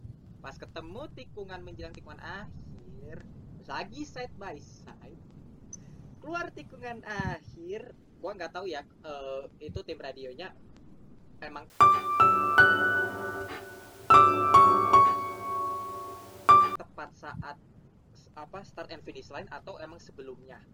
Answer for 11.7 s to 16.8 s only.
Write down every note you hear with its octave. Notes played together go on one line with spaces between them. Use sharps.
D6
E6
F#6
E6
D6
C#6
C#6
D6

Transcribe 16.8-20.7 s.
tepat saat apa start and finish line atau emang sebelumnya